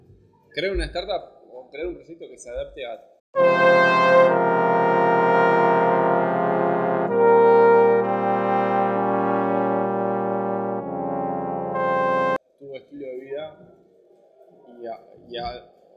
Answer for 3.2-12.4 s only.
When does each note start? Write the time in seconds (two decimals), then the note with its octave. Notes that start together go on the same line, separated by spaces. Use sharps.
3.36 C#2 C3 F3 C5
4.29 A#4
6.15 G#4
7.09 A#2 G3 C4 A#4
8.02 C4
8.95 C#4
9.88 C#4
10.81 F2 C#3 G3 C4
11.74 C5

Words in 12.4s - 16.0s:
tu estilo de vida y a, y a-